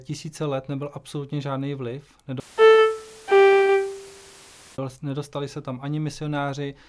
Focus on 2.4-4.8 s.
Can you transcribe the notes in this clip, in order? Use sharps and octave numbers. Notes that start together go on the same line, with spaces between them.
A4
G4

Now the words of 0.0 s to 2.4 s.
tisíce let nebyl absolutně žádný vliv,